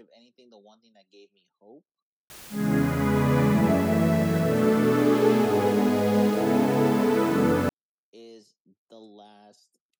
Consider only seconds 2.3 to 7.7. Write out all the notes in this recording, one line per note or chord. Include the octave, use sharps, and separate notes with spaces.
E2 C#3 G#3 G#4
B4
D5
F#2 E3 A3 E5
B2 A3 D4 A4
G#4
G#2 G#3 B3 G#4
C#3 G#3 B3 E4 A4
A4
B4
F#2 E3 B3 D4 A4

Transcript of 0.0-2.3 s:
If anything, the one thing that gave me hope